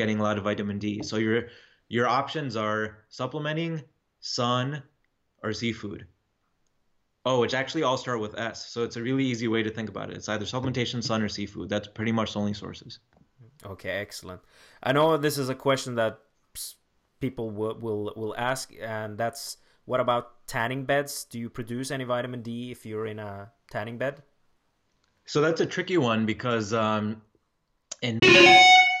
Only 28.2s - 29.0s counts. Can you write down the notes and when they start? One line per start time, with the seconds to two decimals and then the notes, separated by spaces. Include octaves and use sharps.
28.23 F#4
28.29 F4
28.34 C#5
28.40 F4
28.46 F#5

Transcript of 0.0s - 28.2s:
getting a lot of vitamin D. So your your options are supplementing, sun, or seafood. Oh, which actually all start with S. So it's a really easy way to think about it. It's either supplementation, sun, or seafood. That's pretty much the only sources. Okay, excellent. I know this is a question that people will will, will ask, and that's what about tanning beds? Do you produce any vitamin D if you're in a tanning bed? So that's a tricky one because um, in